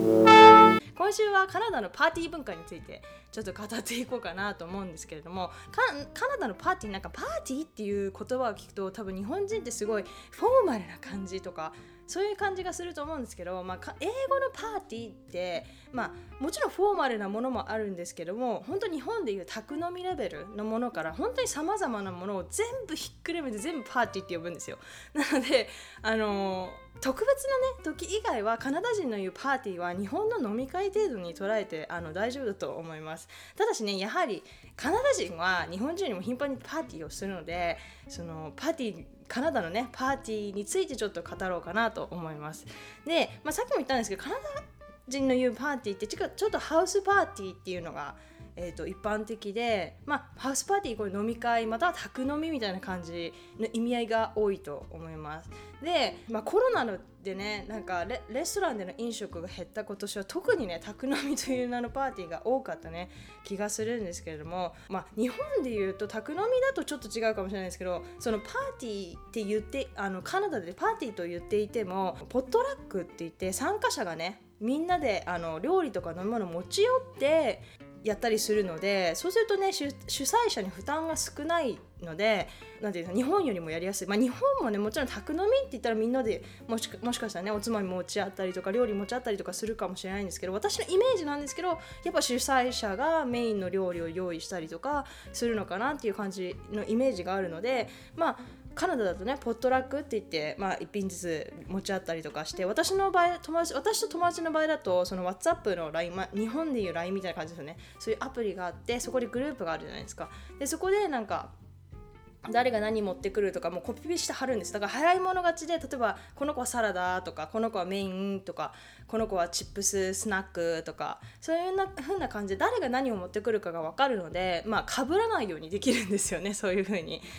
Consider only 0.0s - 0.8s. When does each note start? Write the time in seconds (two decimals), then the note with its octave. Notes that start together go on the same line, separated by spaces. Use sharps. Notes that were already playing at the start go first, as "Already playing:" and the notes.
Already playing: A2 F#3
0.26 A4